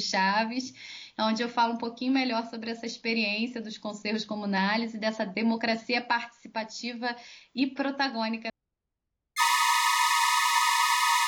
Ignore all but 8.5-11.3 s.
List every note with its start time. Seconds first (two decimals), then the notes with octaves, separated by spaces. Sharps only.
9.36 A#5 B5 C#6 D#6 A6 C7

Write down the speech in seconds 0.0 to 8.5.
Chaves onde eu falo um pouquinho melhor sobre essa experiência dos conselhos comunais e dessa democracia participativa e protagônica